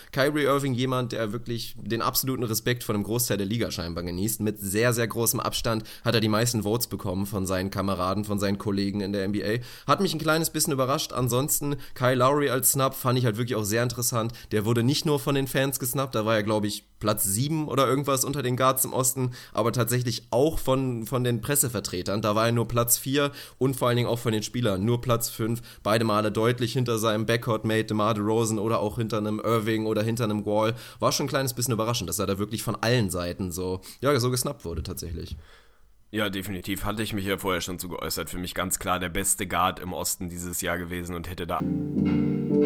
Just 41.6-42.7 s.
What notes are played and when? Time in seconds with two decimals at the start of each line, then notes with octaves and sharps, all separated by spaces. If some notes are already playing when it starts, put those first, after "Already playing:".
Already playing: F2 D3 G3 C4 F4
41.94 F2 D3 G3 A#3
42.50 G3 D4 A4